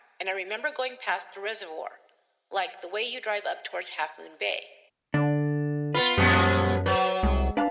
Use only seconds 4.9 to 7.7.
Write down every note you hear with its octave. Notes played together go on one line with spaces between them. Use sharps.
D3 D4
B3 F4 B4
F#2 A#2 F3 G3 B3 C#4
F#3 B4 C5
C2 G#3
D4 B4 F5 A5